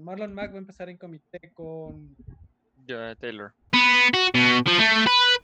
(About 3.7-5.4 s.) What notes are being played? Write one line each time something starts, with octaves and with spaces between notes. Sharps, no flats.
B3
F#4
B2
F3
A3
B4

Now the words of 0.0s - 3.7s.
Marlon Mack va a empezar en comité con, Yo, Taylor.